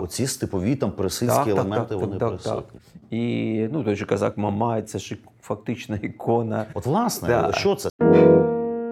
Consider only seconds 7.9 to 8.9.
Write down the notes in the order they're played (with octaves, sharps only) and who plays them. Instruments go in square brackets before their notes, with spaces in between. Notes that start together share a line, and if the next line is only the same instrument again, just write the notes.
[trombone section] F#2 E3 G#3 B3 [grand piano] A#3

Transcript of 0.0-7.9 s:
Оці степові там пересильські так, елементи так, вони так, присутні. Так. І ну той же казак Мамай, це ж фактична ікона. От власне, що це?